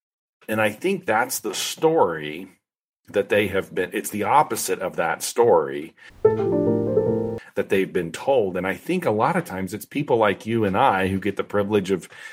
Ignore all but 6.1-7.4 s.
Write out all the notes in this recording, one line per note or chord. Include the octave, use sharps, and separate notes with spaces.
A2 A4
G4
F3
D4
A2 A#4
F3 C5
A4
A2 A#4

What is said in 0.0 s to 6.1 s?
and i think that's the story that they have been it's the opposite of that story